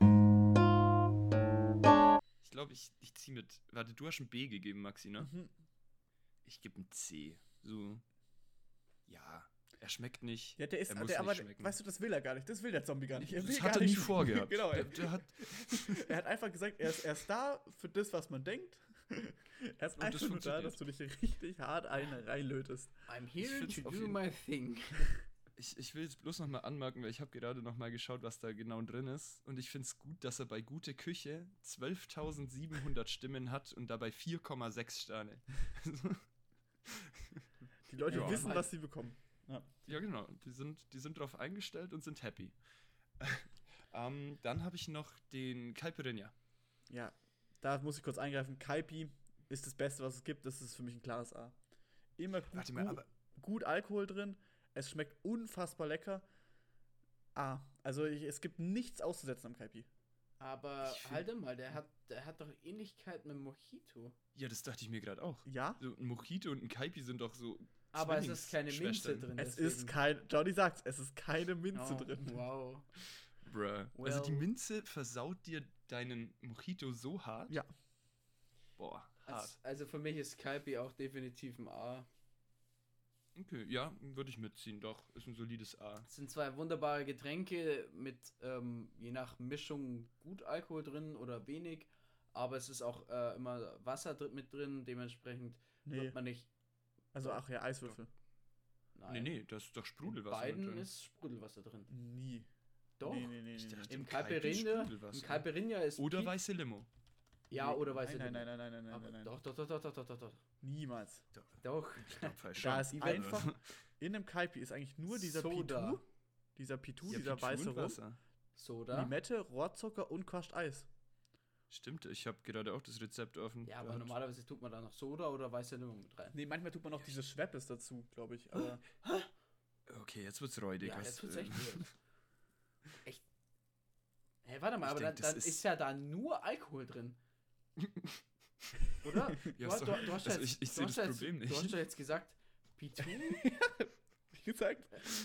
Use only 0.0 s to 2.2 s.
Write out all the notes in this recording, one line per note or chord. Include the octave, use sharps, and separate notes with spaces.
G#2
F4
A2
G#3 D4 C#5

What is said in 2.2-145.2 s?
Ich glaube, ich, ich ziehe mit. Warte, du hast ein B gegeben, Maxi, ne? Mhm. Ich gebe ein C. So. Ja, er schmeckt nicht. Ja, der ist, er muss der, aber, nicht schmecken. weißt du, das will er gar nicht. Das will der Zombie gar nicht. Er will das hat er nicht. nie vorgehabt. genau, Der, er, der hat, er hat einfach gesagt, er ist, er ist da für das, was man denkt. Er ist Und einfach das nur da, dass du dich richtig hart ein reinlötest. I'm Ich here to do my thing. ich, ich will jetzt bloß nochmal anmerken, weil ich habe gerade nochmal geschaut, was da genau drin ist. Und ich finde es gut, dass er bei Gute Küche 12.700 Stimmen hat und dabei 4,6 Sterne. Die Leute Ja. wissen, was sie bekommen. Ja. Ja, genau. Die sind, die sind drauf eingestellt und sind happy. ähm, dann habe ich noch den Caipirinha. ja, da muss ich kurz eingreifen. Kaipi ist das Beste, was es gibt. Das ist für mich ein klares A. Immer gut, Warte mal, gut, aber- gut Alkohol drin. Es schmeckt unfassbar lecker. A. Also ich, es gibt nichts auszusetzen am Kaipi. Aber halte mal, der hat, der hat doch Ähnlichkeit mit Mojito. Ja, das dachte ich mir gerade auch. Ja? So ein Mojito und ein Kaipi sind doch so. Aber es ist keine Minze drin. Es deswegen. ist kein, Johnny sagt es ist keine Minze Oh, drin. Wow. Bruh. Well- Also die Minze versaut dir deinen Mojito so hart. Ja. Boah, hart. Also, also für mich ist Kalpi auch definitiv ein A. Okay, ja, würde ich mitziehen, doch. Ist ein solides A. Es sind zwei wunderbare Getränke mit ähm, je nach Mischung gut Alkohol drin oder wenig. Aber es ist auch äh, immer Wasser drin, mit drin. Dementsprechend Nee. wird man nicht. Also ach ja, Eiswürfel. Nein. Nee, nee, das ist doch In Sprudelwasser. beiden drin. ist Sprudelwasser drin. Nie. Doch. Nee, nee, nee, Ich dachte-. Im Kalpi Sprudelwasser. im Caipirinha ist Oder weiße Limo. Ja, oder weiße nein, nein, Limo. nein, nein, nein, nein, Aber nein, nein. Doch, doch, doch, doch, doch, doch, doch, doch. Niemals. Doch. Ich glaub, falsch Da ist einfach, in einem Kaipi ist eigentlich nur dieser Soda. Pitu, dieser Pitu, Ja, dieser Pitu weiße Rum. Soda. Limette, Rohrzucker und Crushed Eis. Stimmt, ich habe gerade auch das Rezept offen. Ja, aber normalerweise tut man da noch Soda oder weiße Limo mit rein. Nee, manchmal tut man noch diese Schweppes dazu, glaube ich. Aber Okay, jetzt wird's räudig. Ja, jetzt wird's äh, echt weird. Echt? Hä, warte mal, Ich aber denk, dann, dann ist, ist- ja da nur Alkohol drin. Oder? Ja, du, du, du hast ja also jetzt, ich- ich du seh hast das jetzt, Problem Du nicht. hast ja jetzt gesagt, Pitu, wie gesagt,